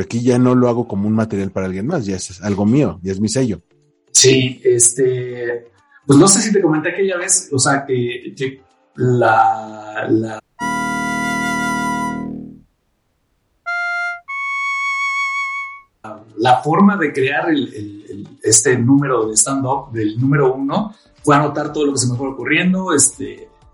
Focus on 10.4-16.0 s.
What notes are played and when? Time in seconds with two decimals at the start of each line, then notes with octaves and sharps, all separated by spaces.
10.61 D#1 F5 B5
13.67 F5
14.30 C#6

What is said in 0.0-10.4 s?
aquí ya no lo hago como un material para alguien más, ya es algo mío, ya es mi sello. Sí, este, pues no sé si te comenté aquella vez, o sea, que, la,